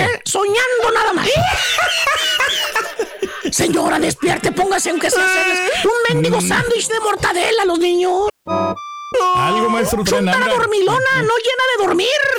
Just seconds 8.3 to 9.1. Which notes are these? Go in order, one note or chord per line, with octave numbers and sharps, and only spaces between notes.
G2 F#3 E4 D#6
D6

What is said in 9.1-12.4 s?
Algo, maestro, Chuntara hambre. dormilona, no llena de dormir.